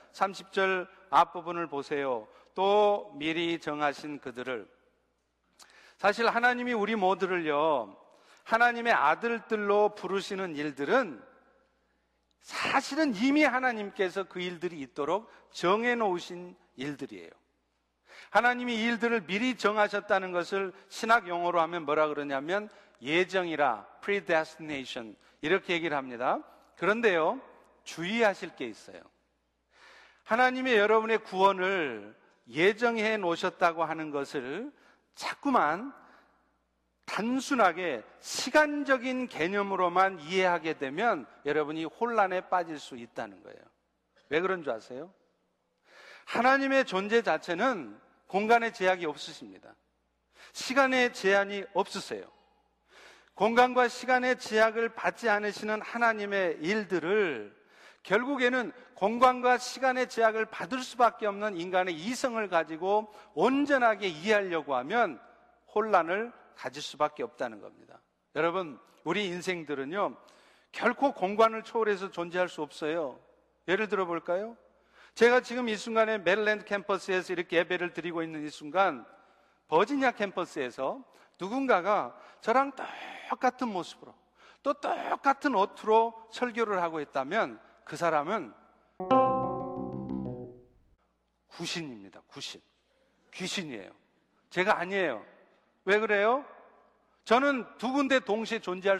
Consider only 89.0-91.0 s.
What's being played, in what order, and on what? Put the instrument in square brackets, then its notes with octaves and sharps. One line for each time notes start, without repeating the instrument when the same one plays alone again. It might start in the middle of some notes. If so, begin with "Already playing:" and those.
Already playing: [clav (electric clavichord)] F#3
B2 C4
C2
F#3
F#3
C2
C2
C2
B2